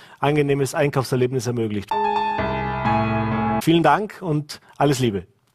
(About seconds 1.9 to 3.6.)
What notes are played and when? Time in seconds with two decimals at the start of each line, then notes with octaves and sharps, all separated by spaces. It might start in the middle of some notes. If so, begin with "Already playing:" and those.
1.91 G#3 A5
2.04 G#5
2.16 A5
2.38 C2
2.85 A2 G#5
3.31 A2